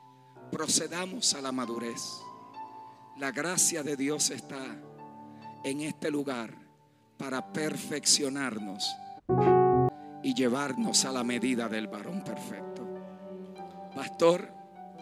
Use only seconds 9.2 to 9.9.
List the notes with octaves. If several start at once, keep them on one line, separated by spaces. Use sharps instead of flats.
C3 F#3 F#4
G#4
F#4
C3